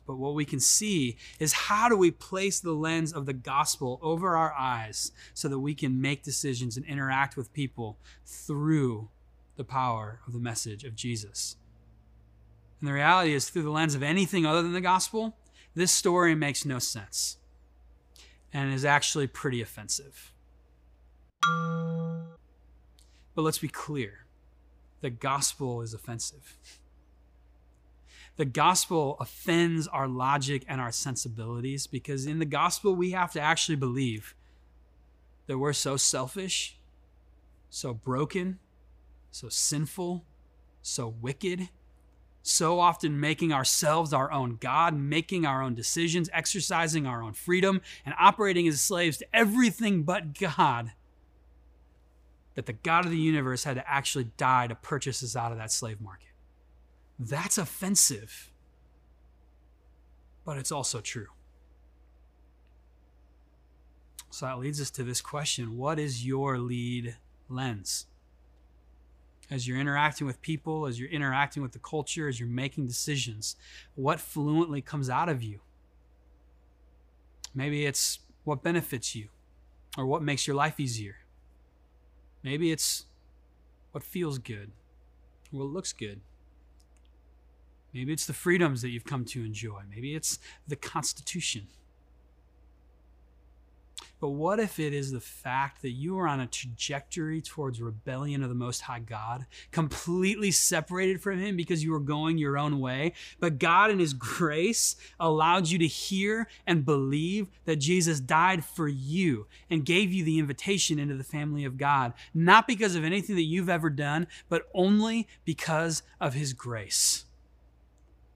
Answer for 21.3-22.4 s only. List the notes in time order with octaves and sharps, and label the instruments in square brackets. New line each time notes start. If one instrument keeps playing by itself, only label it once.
[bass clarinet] E3 [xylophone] D6 F6